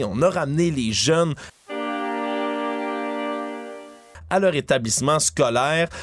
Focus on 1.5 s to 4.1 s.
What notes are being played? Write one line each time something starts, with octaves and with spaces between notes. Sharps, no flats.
A#3 D4 G4